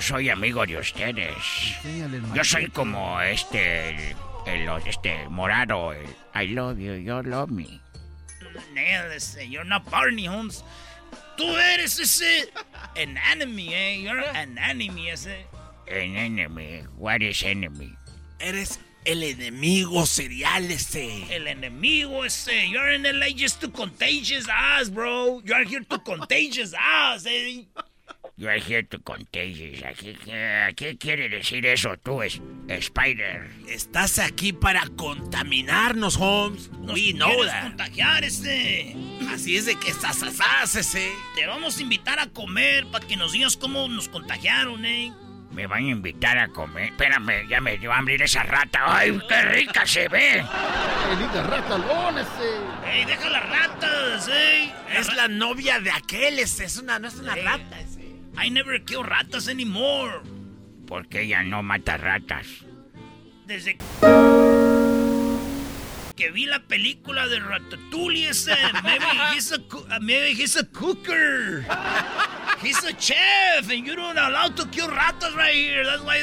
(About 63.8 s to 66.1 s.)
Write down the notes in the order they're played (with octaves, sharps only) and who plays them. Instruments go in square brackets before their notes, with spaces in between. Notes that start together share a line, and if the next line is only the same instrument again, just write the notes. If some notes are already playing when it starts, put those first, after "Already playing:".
[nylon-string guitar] A#3 C#4 D#5